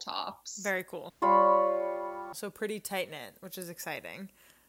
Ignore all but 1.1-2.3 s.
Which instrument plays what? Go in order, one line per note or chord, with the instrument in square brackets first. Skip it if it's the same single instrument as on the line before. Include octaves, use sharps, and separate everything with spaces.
[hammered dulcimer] G3 F4 C#5 B5